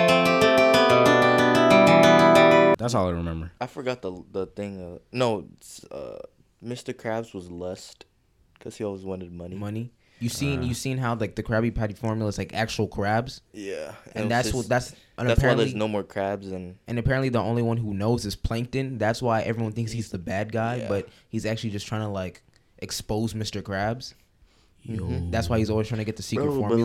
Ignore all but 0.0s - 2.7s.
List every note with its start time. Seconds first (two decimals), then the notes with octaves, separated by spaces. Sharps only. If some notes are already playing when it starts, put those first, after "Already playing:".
Already playing: F3 A3
0.08 C4
0.25 G4
0.41 A3
0.57 G4
0.74 B3
0.90 B2
1.06 D4
1.22 G4
1.38 B3
1.55 E4
1.70 G3
1.87 E3
2.03 B3
2.19 E4
2.35 G3
2.51 B4